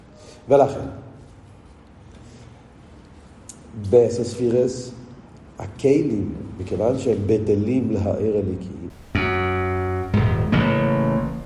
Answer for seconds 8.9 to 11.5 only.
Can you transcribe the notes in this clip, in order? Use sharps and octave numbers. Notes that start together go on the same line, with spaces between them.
F#2
D#1 G#2
A1 C#3 A#3